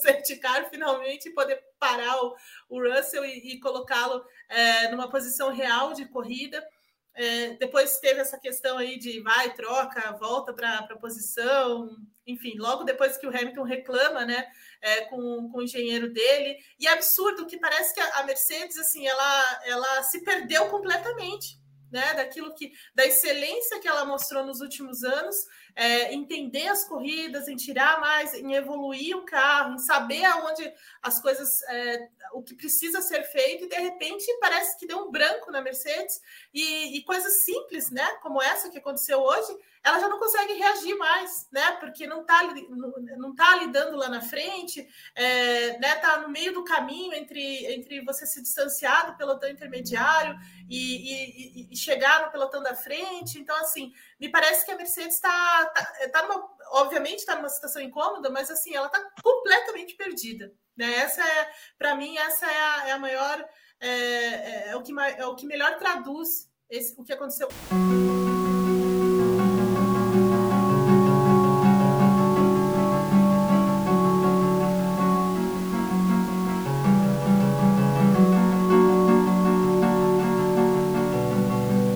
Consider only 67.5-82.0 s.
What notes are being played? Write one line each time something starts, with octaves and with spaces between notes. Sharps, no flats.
F#3
B3 F#4
F#3
B3 F#4
F#3
B3 F#4
F#3
B3 F#4
A#2
G3 C#4 F#4
A#2
G3 C#4 F#4
A#2
G3 C#4 F#4
A#2
G3 C#4 F#4
C#3
G3 C#4 F#4
C#3
G3 C#4 F#4
C#3
G3 C#4 F#4
C#3
G3 C#4 F#4
D3
G3 C#4 E4
D3
G3 C#4 E4
D3
G3 C#4 E4
D3
G3 C#4 E4
D3
F#3 C#4 F#4
D3
F#3 C#4 F#4
D3
F#3 C#4 F#4
D3
F#3 C#4 F#4
F#3
A#3 E4
F#3
A#3 E4
F#3
A#3 E4
F#3
A#3 E4
C#3
E3 G3
C#3
E3 G3
C#3
E3 G3
C#3
E3 G3
F#3
A#3 D4 F#4
F#3
A#3 D4 F#4
F#3
A#3 D4 F#4
F#3
A#3 D4 F#4
D3
A#3 D4 F#4
D3
A#3 D4 F#4
D3
A#3 D4 F#4
D3
A#3 D4 F#4
B2
G3 B3
B2
G3 B3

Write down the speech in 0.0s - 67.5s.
safety car finalmente e poder parar o, o Russell e, e colocá-lo é, numa posição real de corrida. É, depois teve essa questão aí de vai, troca, volta para a posição, enfim, logo depois que o Hamilton reclama, né, é, com, com o engenheiro dele, e é absurdo que parece que a Mercedes, assim, ela, ela se perdeu completamente, né, daquilo que, da excelência que ela mostrou nos últimos anos, é, entender as corridas, em tirar mais, em evoluir o carro, em saber aonde as coisas, é, o que precisa ser feito, e de repente parece que deu um branco na Mercedes, e, e coisas simples, né, como essa que aconteceu hoje, ela já não consegue reagir mais, né? Porque não está não tá lidando lá na frente, é, né? Tá no meio do caminho entre, entre você se distanciar do pelotão intermediário e, e, e chegar no pelotão da frente. Então, assim, me parece que a Mercedes está, tá, tá numa, obviamente está numa situação incômoda, mas assim, ela está completamente perdida. Né? Essa é, para mim, essa é a, é a maior, é, é, é, o que, é o que melhor traduz esse, o que aconteceu